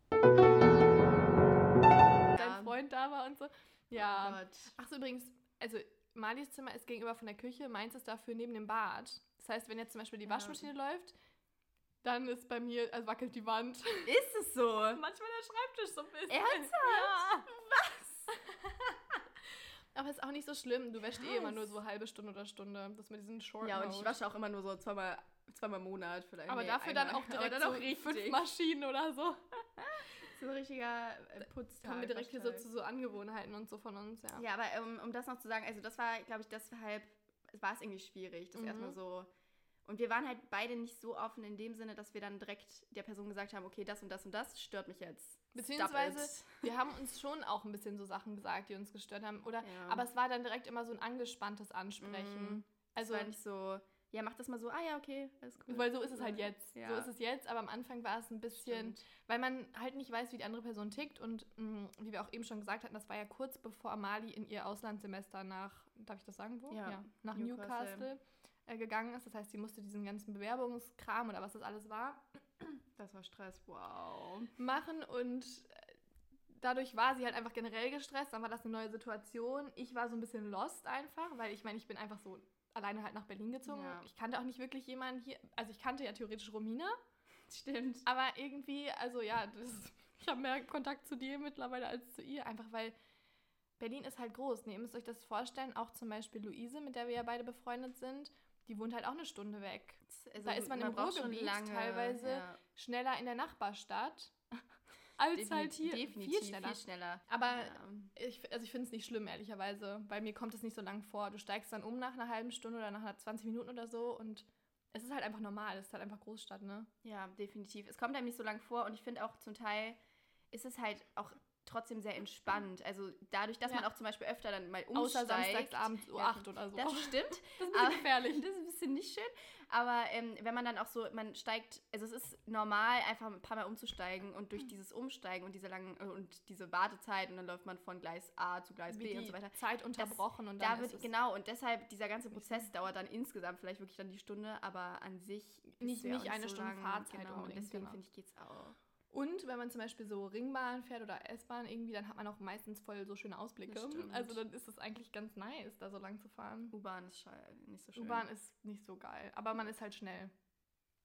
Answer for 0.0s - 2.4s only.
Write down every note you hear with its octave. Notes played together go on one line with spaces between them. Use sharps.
A4
B2 B4
F#4
A4
E2 A4
A4
F#1
F#1
B2
A5
F#5
A5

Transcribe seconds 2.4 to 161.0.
dein Freund da war und so. Oh Ja. Gott. Ach so, übrigens, also Malis Zimmer ist gegenüber von der Küche, meins ist dafür neben dem Bad. Das heißt, wenn jetzt zum Beispiel die Ja. Waschmaschine läuft, dann ist bei mir, also wackelt die Wand. Ist es so? Manchmal der Schreibtisch so ein bisschen. Ernsthaft? Ja. Was? Aber ist auch nicht so schlimm. Du wäschst eh immer nur so halbe Stunde oder Stunde. Das mit diesen Short Ja, und ich wasche auch immer nur so zweimal, zweimal im Monat vielleicht. Aber Nee, dafür dann einmal. auch direkt dann auch so richtig. fünf Maschinen oder so. So ein richtiger äh, Putztag. Kommen wir direkt hier so zu so Angewohnheiten und so von uns, ja. Ja, aber um, um das noch zu sagen, also das war, glaube ich, deshalb war es irgendwie schwierig, das Mhm. erstmal so. Und wir waren halt beide nicht so offen in dem Sinne, dass wir dann direkt der Person gesagt haben, okay, das und das und das stört mich jetzt. Beziehungsweise, wir haben uns schon auch ein bisschen so Sachen gesagt, die uns gestört haben. Oder, Ja. Aber es war dann direkt immer so ein angespanntes Ansprechen. Mhm. Also, war nicht so, Ja, mach das mal so, ah ja, okay, alles cool. Weil so ist es halt jetzt. Ja. So ist es jetzt, aber am Anfang war es ein bisschen, Stimmt. weil man halt nicht weiß, wie die andere Person tickt und mh, wie wir auch eben schon gesagt hatten, das war ja kurz bevor Mali in ihr Auslandssemester nach, darf ich das sagen wo? Ja, nach Newcastle. Newcastle, äh, gegangen ist. Das heißt, sie musste diesen ganzen Bewerbungskram oder was das alles war, Das war Stress, wow. machen und äh, dadurch war sie halt einfach generell gestresst. Dann war das eine neue Situation. Ich war so ein bisschen lost einfach, weil ich meine, ich bin einfach so alleine halt nach Berlin gezogen. Ja. Ich kannte auch nicht wirklich jemanden hier. Also ich kannte ja theoretisch Romina, Stimmt. aber irgendwie, also ja, das, ich habe mehr Kontakt zu dir mittlerweile als zu ihr, einfach weil Berlin ist halt groß. Ne? Ihr müsst euch das vorstellen, auch zum Beispiel Luise, mit der wir ja beide befreundet sind, die wohnt halt auch eine Stunde weg. Also, Da ist man im braucht schon Ruhrgebiet teilweise ja. Schneller in der Nachbarstadt als halt hier. Definitiv viel schneller. Viel schneller. Aber Ja. ich, also ich finde es nicht schlimm, ehrlicherweise. Bei mir kommt es nicht so lang vor. Du steigst dann um nach einer halben Stunde oder nach einer 20 Minuten oder so und es ist halt einfach normal. Es ist halt einfach Großstadt, ne? Ja, definitiv. Es kommt einem nicht so lang vor und ich finde auch zum Teil ist es halt auch trotzdem sehr entspannt. Also dadurch, dass Ja. man auch zum Beispiel öfter dann mal Außer umsteigt. samstagsabends um Ja, 8 oder so. Das stimmt. Das ist ein bisschen gefährlich. Das ist ein bisschen nicht schön. Aber ähm, wenn man dann auch so, man steigt, also es ist normal, einfach ein paar Mal umzusteigen und durch dieses Umsteigen und diese langen äh, und diese Wartezeit und dann läuft man von Gleis A zu Gleis Wie B und so weiter. Zeit unterbrochen und dann Da wird, es genau, und deshalb, dieser ganze Prozess dauert dann insgesamt vielleicht wirklich dann die Stunde, aber an sich ist Nicht- nicht eine Stunde Fahrzeit Genau, und deswegen genau. finde ich, geht's auch. Und wenn man zum Beispiel so Ringbahn fährt oder S-Bahn irgendwie, dann hat man auch meistens voll so schöne Ausblicke. Also dann ist es eigentlich ganz nice, da so lang zu fahren. U-Bahn ist nicht so schön. U-Bahn ist nicht so geil, aber man ist halt schnell.